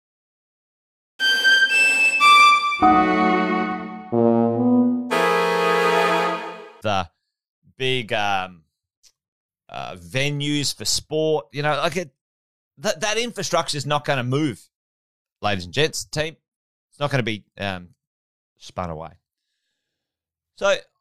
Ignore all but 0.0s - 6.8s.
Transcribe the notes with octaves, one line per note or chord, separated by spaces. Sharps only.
G6
E7
D6
F#3 A3 D#4 F#4 F#5 D#6
A#2
B3
F3 A3 E4 G#4 A#4 B4